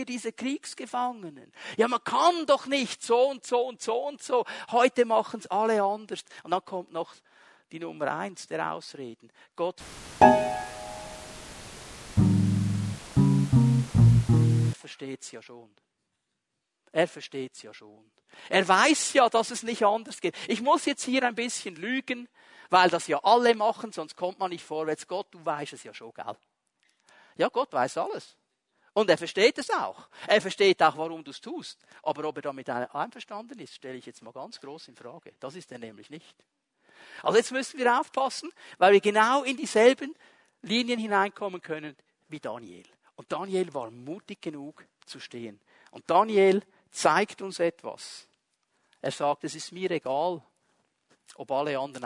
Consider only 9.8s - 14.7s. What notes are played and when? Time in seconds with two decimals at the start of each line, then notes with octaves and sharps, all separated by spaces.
10.21 D#5 F#5 G#5 A5
12.17 G#2 D3 F#3
13.17 C#3 G3
13.53 C3 A#3
13.95 A1 A#2
14.29 A#2 D#3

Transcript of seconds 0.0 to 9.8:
diese Kriegsgefangenen. Ja, man kann doch nicht so und so und so und so. Heute machen es alle anders. Und dann kommt noch die Nummer eins der Ausreden. Gott